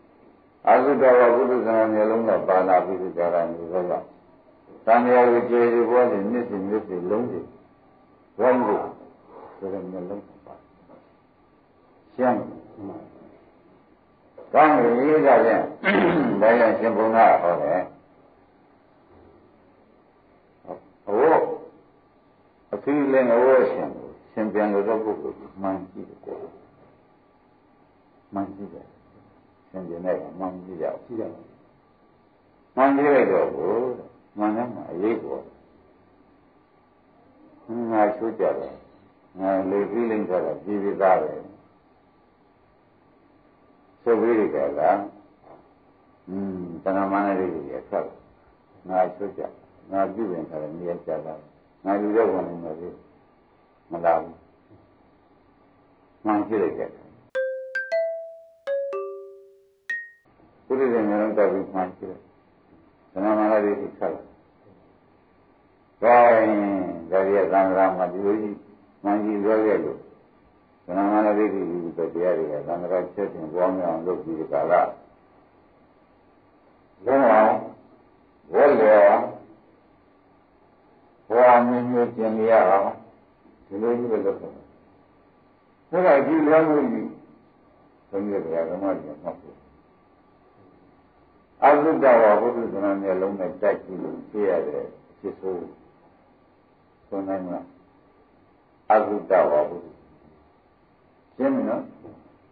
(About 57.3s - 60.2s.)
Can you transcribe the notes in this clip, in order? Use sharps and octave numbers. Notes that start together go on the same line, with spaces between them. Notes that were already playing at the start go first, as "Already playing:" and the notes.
C5
G6
E5
C#5
G4
A#6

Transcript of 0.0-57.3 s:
အသုတော်ဘုဒ္ဓဇနာမျက်လုံးကပါလာပြီးကြတာမျိုးတော့သံဃာကိုကျေကျေပေါ်နေနှစ်စီနှစ်စီလုံးစီဝိုင်းကိုဆိုတဲ့မျိုးလုံးပါရှင်းကောင်းပြီဒါဖြင့်ဒါရရှင်ဘုံကဟောတယ်ဟိုအသီးလည်းဟောရှင်ရှင်ပြန်လို့တော့ပုဂ္ဂိုလ်မှန်ကြည့်တယ်မှန်ကြည့်တယ်ရှင်ပြန်တဲ့ကမှန်ကြည့်ရအောင်ကြည့်ရအောင်မှန်ကြည့်လိုက်တော့ဘုရားမှန်တယ်မှာအရေးပေါ်ငါချိုးကြတယ်ငါလေပြီးလိမ့်ကြတာပြည်ပြီးသားပဲသုတ်ပြီးကြလားอืมတဏမာနလေးတွေဆက်ငါချိုးကြငါပြုပြင်ထားတယ်နေရာကြတာငါလူတော့ဝင်နေတယ်မလာဘူးမှန်ကြည့်လိုက်ကြတယ်